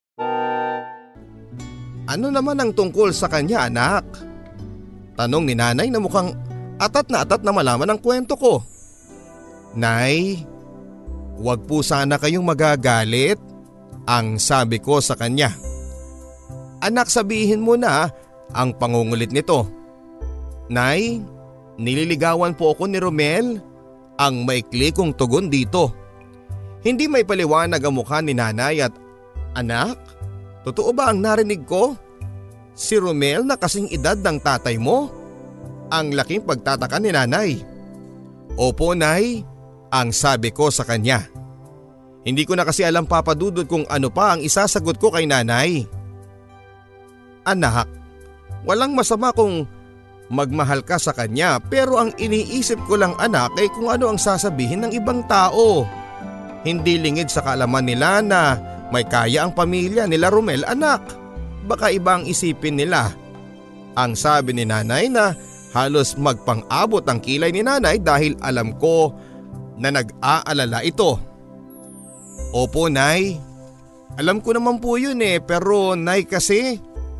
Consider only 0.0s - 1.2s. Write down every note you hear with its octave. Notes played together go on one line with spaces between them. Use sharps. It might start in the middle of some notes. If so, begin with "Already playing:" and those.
B2 D#4 A#4 G5 A5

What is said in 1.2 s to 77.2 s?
Ano naman ang tungkol sa kanya anak? Tanong ni nanay na mukhang atat na atat na malaman ang kwento ko. Nay, Huwag po sana kayong magagalit, ang sabi ko sa kanya. Anak sabihin mo na ang pangungulit nito. Nay, nililigawan po ako ni Romel, ang maikli kong tugon dito. Hindi may paliwanag ang mukha ni nanay at anak, totoo ba ang narinig ko? Si Romel na kasing edad ng tatay mo? Ang laking pagtataka ni nanay. Opo nay, ang sabi ko sa kanya. Hindi ko na kasi alam papadudod kung ano pa ang isasagot ko kay nanay. Anak, walang masama kung magmahal ka sa kanya pero ang iniisip ko lang anak ay kung ano ang sasabihin ng ibang tao. Hindi lingid sa kaalaman nila na may kaya ang pamilya nila Romel anak. Baka ibang isipin nila. Ang sabi ni nanay na halos magpang-abot ang kilay ni nanay dahil alam ko na nag-aalala ito. Opo Nay, alam ko naman po yun eh pero Nay kasi